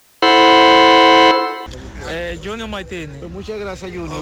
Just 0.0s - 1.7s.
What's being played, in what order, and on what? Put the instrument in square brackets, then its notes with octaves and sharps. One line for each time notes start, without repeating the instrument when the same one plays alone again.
[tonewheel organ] E4 A4 C5 F#5 B5 C6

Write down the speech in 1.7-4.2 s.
Eh, Junior Martínez. Pues muchas gracias, Junior.